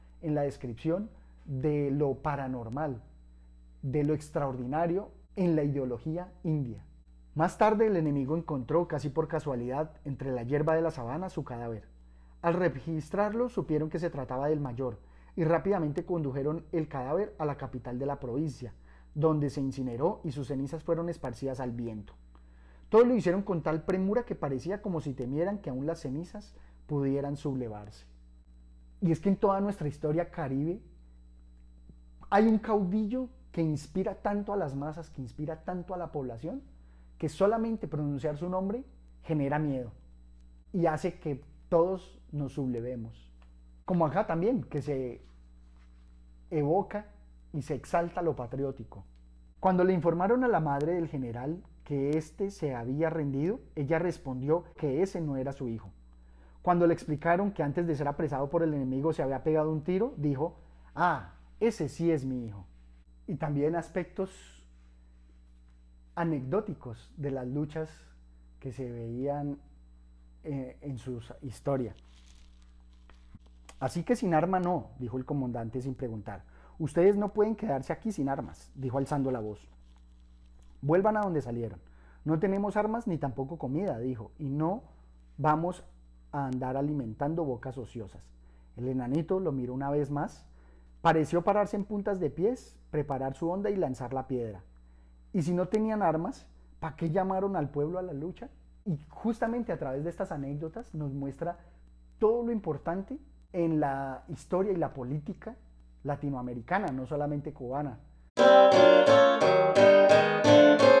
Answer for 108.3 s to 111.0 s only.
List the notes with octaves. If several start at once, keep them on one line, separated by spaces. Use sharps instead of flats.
G3 C4 E4
F#3 A#3 D4 F4
A3 C#4 F4 A4 C#5
D#2 D#3 F#3
D3 G3 B3 D#4
D#3 G#3 B3
D3 F3 A3 D4
A3 C#4 F4 G#4 C5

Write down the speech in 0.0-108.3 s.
en la descripción de lo paranormal, de lo extraordinario en la ideología india. Más tarde el enemigo encontró, casi por casualidad, entre la hierba de la sabana su cadáver. Al registrarlo supieron que se trataba del mayor y rápidamente condujeron el cadáver a la capital de la provincia, donde se incineró y sus cenizas fueron esparcidas al viento. Todo lo hicieron con tal premura que parecía como si temieran que aún las cenizas pudieran sublevarse. Y es que en toda nuestra historia caribe hay un caudillo que inspira tanto a las masas, que inspira tanto a la población, que solamente pronunciar su nombre genera miedo y hace que todos nos sublevemos. Como acá también, que se evoca y se exalta lo patriótico. Cuando le informaron a la madre del general que éste se había rendido, ella respondió que ese no era su hijo. Cuando le explicaron que antes de ser apresado por el enemigo se había pegado un tiro, dijo, ah, ese sí es mi hijo. Y también aspectos anecdóticos de las luchas que se veían eh, en su historia. Así que sin arma no, dijo el comandante sin preguntar. Ustedes no pueden quedarse aquí sin armas, dijo alzando la voz. Vuelvan a donde salieron. No tenemos armas ni tampoco comida, dijo, y no vamos a andar alimentando bocas ociosas. El enanito lo miró una vez más, pareció pararse en puntas de pies, preparar su onda y lanzar la piedra. Y si no tenían armas, ¿para qué llamaron al pueblo a la lucha? Y justamente a través de estas anécdotas nos muestra todo lo importante en la historia y la política latinoamericana, no solamente cubana,